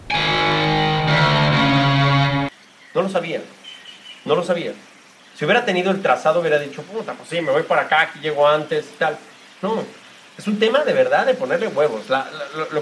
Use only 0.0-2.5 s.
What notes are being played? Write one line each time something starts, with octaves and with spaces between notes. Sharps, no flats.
D#3 G#5
D2
C#3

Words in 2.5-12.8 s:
No lo sabía. No lo sabía. Si hubiera tenido el trazado, hubiera dicho, puta, pues sí, me voy para acá, aquí llego antes y tal. No, es un tema de verdad de ponerle huevos. La- lo